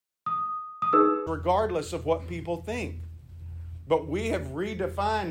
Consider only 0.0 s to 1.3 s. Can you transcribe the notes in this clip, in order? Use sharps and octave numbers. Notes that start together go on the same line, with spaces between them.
D#6
D#6
D#4 G#4 B4 E6